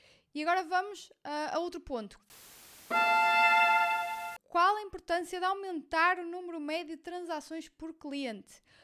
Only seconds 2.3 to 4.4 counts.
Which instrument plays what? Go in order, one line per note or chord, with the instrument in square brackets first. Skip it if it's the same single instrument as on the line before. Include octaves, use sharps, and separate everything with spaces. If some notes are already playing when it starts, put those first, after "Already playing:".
[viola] F5 A5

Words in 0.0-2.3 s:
E agora vamos uh, a outro ponto.